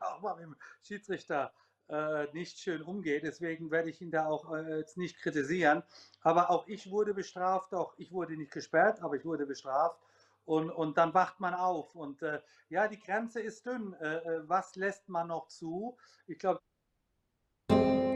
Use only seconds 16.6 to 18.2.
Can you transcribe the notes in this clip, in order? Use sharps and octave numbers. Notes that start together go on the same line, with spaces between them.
G3 G#3 C4 G#4